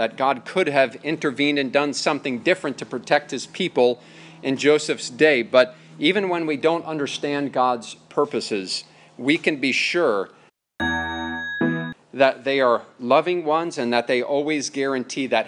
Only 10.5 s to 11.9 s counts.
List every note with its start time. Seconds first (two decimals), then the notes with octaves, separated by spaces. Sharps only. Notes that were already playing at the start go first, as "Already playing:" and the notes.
10.80 E2 G#6
11.61 E3 B3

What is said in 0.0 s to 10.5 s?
that God could have intervened and done something different to protect his people in Joseph's day. But even when we don't understand God's purposes, we can be sure